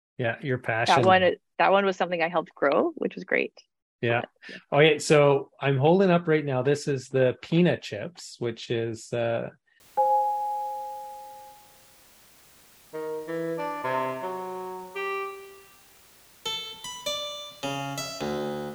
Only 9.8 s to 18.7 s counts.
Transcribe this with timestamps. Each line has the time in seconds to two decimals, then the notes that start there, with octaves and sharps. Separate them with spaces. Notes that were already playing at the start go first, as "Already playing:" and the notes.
9.97 C5 G#5
12.94 D#3
13.28 E3
13.58 D4
13.84 C3
14.22 F#3
14.95 G4
16.46 A4
16.84 B5
17.06 D5
17.63 C#3
17.98 E5
18.21 D2